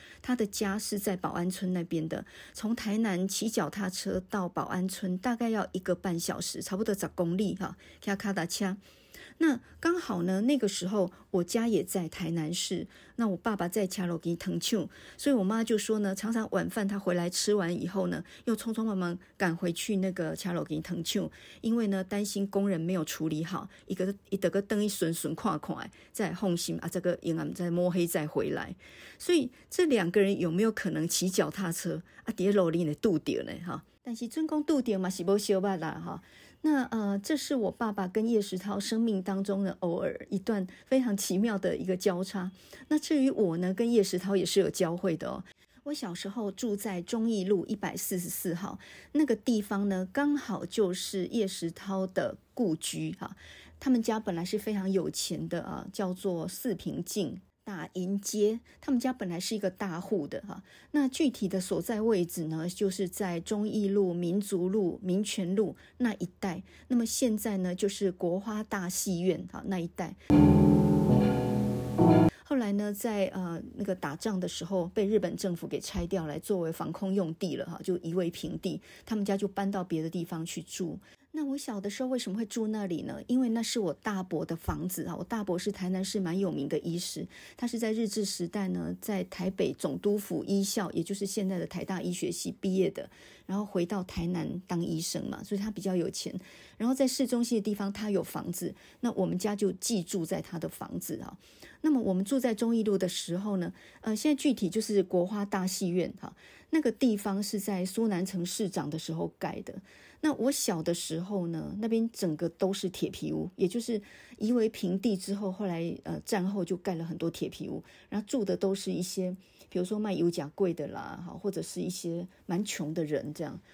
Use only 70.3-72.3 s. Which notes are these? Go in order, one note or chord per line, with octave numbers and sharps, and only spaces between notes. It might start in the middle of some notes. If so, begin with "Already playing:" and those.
Already playing: E1 D2 D3
C#2 B2
B1 A2 E3 F#4
E4